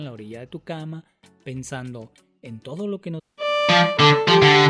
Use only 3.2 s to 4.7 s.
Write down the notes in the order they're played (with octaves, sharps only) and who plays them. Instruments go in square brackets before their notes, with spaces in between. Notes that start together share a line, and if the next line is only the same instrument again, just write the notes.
[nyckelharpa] D5
[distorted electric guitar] F3
[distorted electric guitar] D3 [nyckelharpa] A4
[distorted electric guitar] F3 [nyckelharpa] G4
[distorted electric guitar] D3